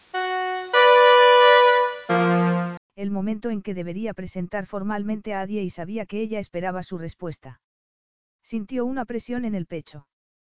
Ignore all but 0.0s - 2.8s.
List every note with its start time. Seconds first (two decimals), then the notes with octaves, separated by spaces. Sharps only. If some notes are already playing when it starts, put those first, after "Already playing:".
0.14 F#4
0.74 B4 D5
2.09 F3 A#3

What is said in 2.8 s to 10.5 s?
el momento en que debería presentar formalmente a Adie y sabía que ella esperaba su respuesta. Sintió una presión en el pecho.